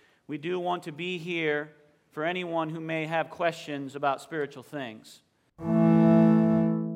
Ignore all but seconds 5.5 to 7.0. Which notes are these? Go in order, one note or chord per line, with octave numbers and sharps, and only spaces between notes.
E3 A3